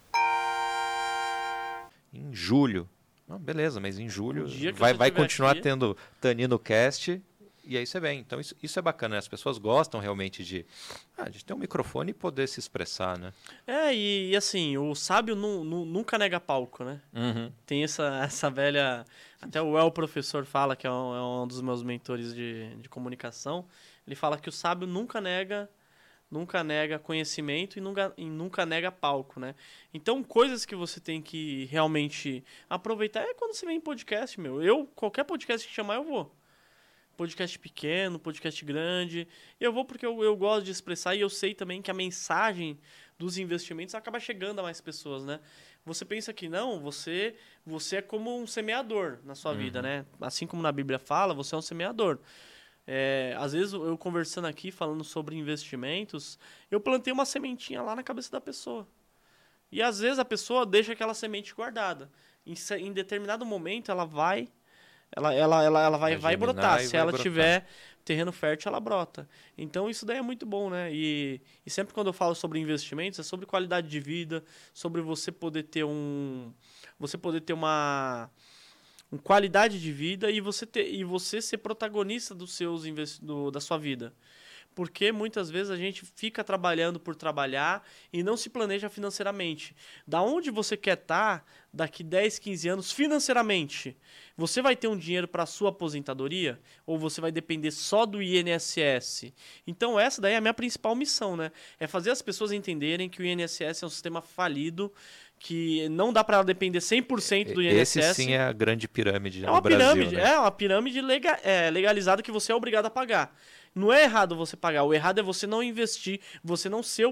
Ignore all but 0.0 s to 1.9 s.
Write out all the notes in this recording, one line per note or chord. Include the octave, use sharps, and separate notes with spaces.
F4 A#4 G5 A#5 D7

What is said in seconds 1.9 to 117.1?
em julho. Não, beleza, mas em julho vai, vai continuar aqui... tendo Tanino Cast e aí você vem. Então isso, isso é bacana, né? as pessoas gostam realmente de, ah, de ter um microfone e poder se expressar, né? É, e, e assim, o sábio nu, nu, nunca nega palco, né? Uhum. Tem essa, essa velha. Até o El Professor fala, que é um, é um dos meus mentores de, de comunicação. Ele fala que o sábio nunca nega nunca nega conhecimento e nunca, e nunca nega palco, né? Então, coisas que você tem que realmente aproveitar é quando você vem em podcast, meu. Eu, qualquer podcast que chamar, eu vou. Podcast pequeno, podcast grande. Eu vou porque eu, eu gosto de expressar e eu sei também que a mensagem dos investimentos acaba chegando a mais pessoas, né? Você pensa que não, você você é como um semeador na sua uhum. vida, né? Assim como na Bíblia fala, você é um semeador. É, às vezes eu conversando aqui, falando sobre investimentos, eu plantei uma sementinha lá na cabeça da pessoa. E às vezes a pessoa deixa aquela semente guardada. Em, em determinado momento ela vai ela, ela, ela, ela vai, vai, vai brotar. Se vai ela brotar. tiver terreno fértil, ela brota. Então isso daí é muito bom, né? E, e sempre quando eu falo sobre investimentos, é sobre qualidade de vida, sobre você poder ter um. Você poder ter uma qualidade de vida e você, ter, e você ser protagonista dos seus do, da sua vida. Porque muitas vezes a gente fica trabalhando por trabalhar e não se planeja financeiramente. Da onde você quer estar tá daqui 10, 15 anos financeiramente? Você vai ter um dinheiro para sua aposentadoria ou você vai depender só do INSS? Então essa daí é a minha principal missão, né? É fazer as pessoas entenderem que o INSS é um sistema falido, que não dá para depender 100% do INSS. Esse sim é a grande pirâmide é uma Brasil, pirâmide, né? É uma pirâmide lega, é, legalizada que você é obrigado a pagar. Não é errado você pagar, o errado é você não investir, você não ser o